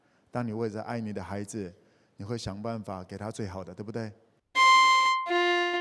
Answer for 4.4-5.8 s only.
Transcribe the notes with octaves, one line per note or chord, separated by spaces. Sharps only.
C6
F4